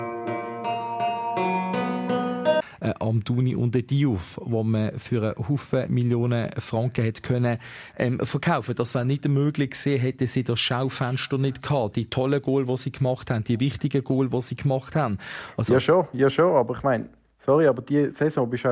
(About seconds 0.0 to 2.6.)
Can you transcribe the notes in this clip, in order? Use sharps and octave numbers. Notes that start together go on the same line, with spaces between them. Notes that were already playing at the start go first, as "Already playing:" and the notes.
Already playing: A#2
A#2
A#3
A#3
F#3
B3
B3
D#4